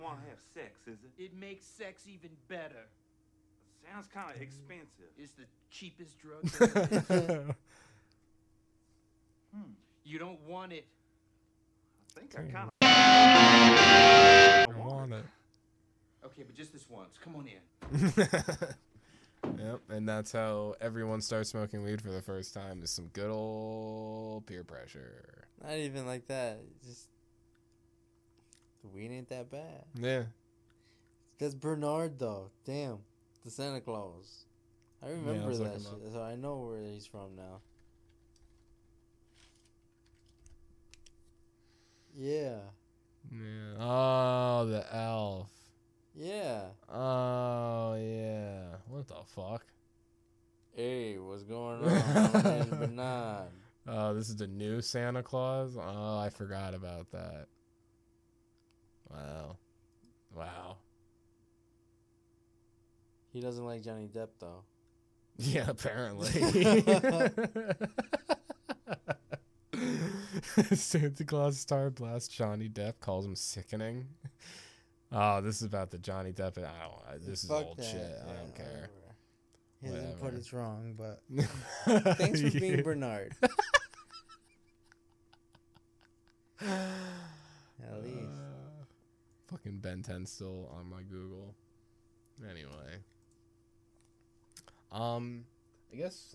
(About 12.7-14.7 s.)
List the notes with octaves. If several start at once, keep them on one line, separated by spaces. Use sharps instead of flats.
C4 F#5
A#3 F4
G4 F5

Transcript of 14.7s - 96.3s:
of want, it. Okay, but just this once. Come on in. Yep, and that's how everyone starts smoking weed for the first time is some good old peer pressure. Not even like that. It's Just the weed ain't that bad. Yeah. That's Bernard though. Damn, the Santa Claus. I remember let's that shit, so I know where he's from now. Yeah, Yeah. Oh, the elf. yeah. Oh, yeah. What the fuck? Hey, what's going on? Bernard. Oh, this is the new Santa Claus? Oh, I forgot about that. Wow. Wow. He doesn't like Johnny Depp though. Yeah, apparently. Santa Clause star blast Johnny Depp calls him sickening. Oh, this is about the Johnny Depp. I don't. I- This is Fuck old that. shit. I don't care. whatever. His input is wrong, but thanks for being Bernard. At least. Uh, fucking Ben 10 still on my Google. Anyway. Um, I guess